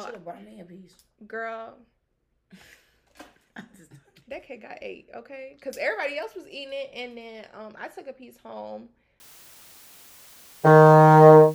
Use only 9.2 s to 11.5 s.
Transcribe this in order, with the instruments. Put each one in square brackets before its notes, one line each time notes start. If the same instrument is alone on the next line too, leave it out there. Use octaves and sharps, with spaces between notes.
[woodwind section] D#3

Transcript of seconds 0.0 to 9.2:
Should have brought me a piece. girl, just- that cake got ate, okay? Because everybody else was eating it, and then um, I took a piece home.